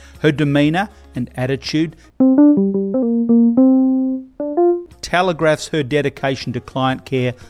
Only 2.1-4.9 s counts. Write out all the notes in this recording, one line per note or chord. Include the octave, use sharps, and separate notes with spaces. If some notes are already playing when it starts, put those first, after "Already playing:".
C4
D4
G3
G3
C4
A#3
A#3
C4
D4
F4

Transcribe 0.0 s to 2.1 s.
Her demeanour and attitude